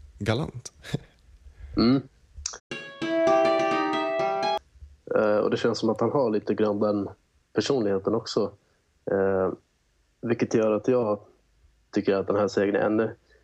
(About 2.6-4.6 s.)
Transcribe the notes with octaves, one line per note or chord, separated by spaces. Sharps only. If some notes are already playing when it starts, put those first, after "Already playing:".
C#5
E4
G4
D5
G4
D#4
E5
G3
G#5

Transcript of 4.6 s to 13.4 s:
Eh, och det känns som att han har lite grann den personligheten också. Eh, vilket gör att jag tycker att den här segern är ännu